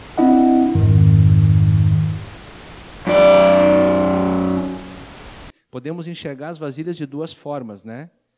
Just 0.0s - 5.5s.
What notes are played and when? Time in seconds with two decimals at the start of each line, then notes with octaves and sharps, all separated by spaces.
0.18 C4 D4 E4 D#5 F#5
0.75 G#1 F2 G#2 D#3
3.07 F#2 D5